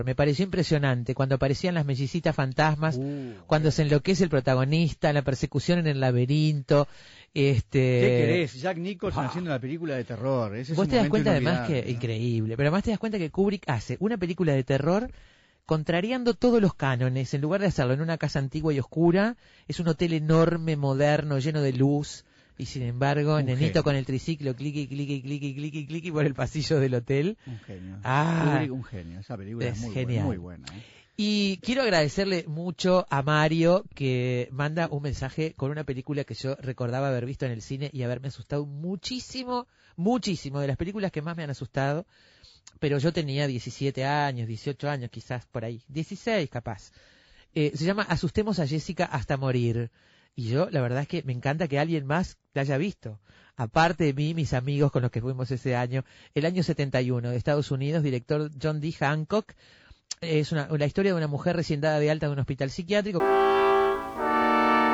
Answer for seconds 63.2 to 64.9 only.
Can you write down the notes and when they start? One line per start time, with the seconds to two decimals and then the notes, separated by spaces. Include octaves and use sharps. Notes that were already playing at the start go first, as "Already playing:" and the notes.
Already playing: A3 C#4 E4 G4
64.17 A#3 D#4 F#4 A4 D5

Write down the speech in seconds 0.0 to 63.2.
Me pareció impresionante cuando aparecían las mellicitas fantasmas, Uh, cuando se enloquece el protagonista, la persecución en el laberinto. Este, ¿Qué querés? Jack Nicholson Ah. haciendo una película de terror. Ese es Vos un te das cuenta además que increíble, pero además te das cuenta que Kubrick hace una película de terror contrariando todos los cánones. En lugar de hacerlo en una casa antigua y oscura, es un hotel enorme, moderno, lleno de luz. Y sin embargo, Un nenito genio. con el triciclo, cliqui, cliqui, cliqui, cliqui, cliqui por el pasillo del hotel. Un genio. Ah. Un genio. Esa película es, Es muy, genial. Buena, muy buena. ¿eh? Y quiero agradecerle mucho a Mario que manda un mensaje con una película que yo recordaba haber visto en el cine y haberme asustado muchísimo, muchísimo, de las películas que más me han asustado. Pero yo tenía 17 años, 18 años quizás por ahí, 16 capaz. Eh, se llama Asustemos a Jessica hasta morir. Y yo, la verdad es que me encanta que alguien más la haya visto. Aparte de mí, mis amigos con los que fuimos ese año, el año 71 de Estados Unidos, director John D. Hancock, es una, la historia de una mujer recién dada de alta de un hospital psiquiátrico